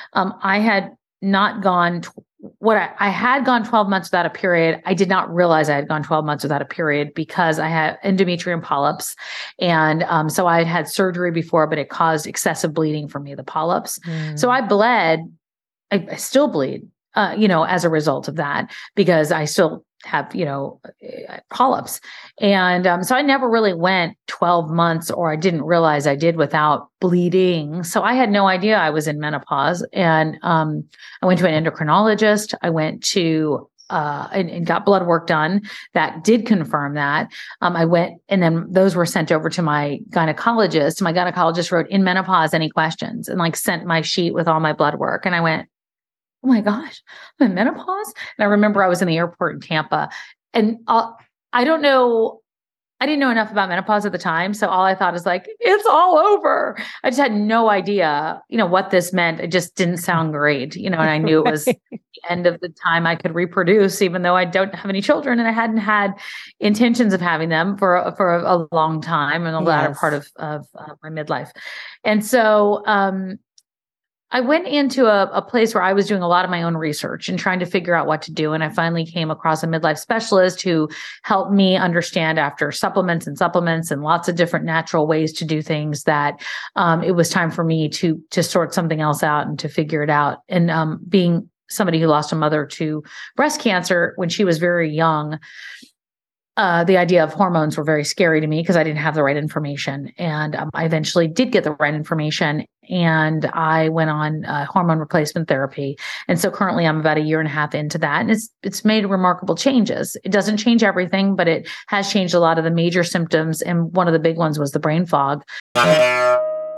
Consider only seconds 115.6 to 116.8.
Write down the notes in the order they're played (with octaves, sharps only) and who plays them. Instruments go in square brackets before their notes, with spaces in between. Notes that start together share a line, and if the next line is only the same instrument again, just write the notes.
[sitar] A#2
E2
D#3
B2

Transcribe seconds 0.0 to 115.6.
Um, I had not gone what I, I, had gone 12 months without a period. I did not realize I had gone 12 months without a period because I had endometrium polyps. And um, so I had had surgery before, but it caused excessive bleeding for me, the polyps. Mm. So I bled, I, I still bleed, uh, you know, as a result of that, because I still have you know uh, polyps and um, so i never really went 12 months or i didn't realize i did without bleeding so i had no idea i was in menopause and um, i went to an endocrinologist i went to uh, and, and, got blood work done that did confirm that. Um, I went and then those were sent over to my gynecologist. My gynecologist wrote in menopause any questions and like sent my sheet with all my blood work. And I went, oh my gosh, I'm in menopause. And I remember I was in the airport in Tampa and I'll, I don't know. I didn't know enough about menopause at the time. So all I thought is like, it's all over. I just had no idea, you know, what this meant. It just didn't sound great, you know, and I knew it was the end of the time I could reproduce, even though I don't have any children and I hadn't had intentions of having them for, for a, a long time in the yes. latter part of, of uh, my midlife. And so, um, I went into a, a, place where I was doing a lot of my own research and trying to figure out what to do. And I finally came across a midlife specialist who helped me understand after supplements and supplements and lots of different natural ways to do things that um, it was time for me to to sort something else out and to figure it out. And um, being somebody who lost a mother to breast cancer when she was very young, uh, the idea of hormones were very scary to me because I didn't have the right information. And um, I eventually did get the right information and I went on uh, hormone replacement therapy. And so currently I'm about a year and a half into that and it's, it's made remarkable changes. It doesn't change everything, but it has changed a lot of the major symptoms. And one of the big ones was the brain fog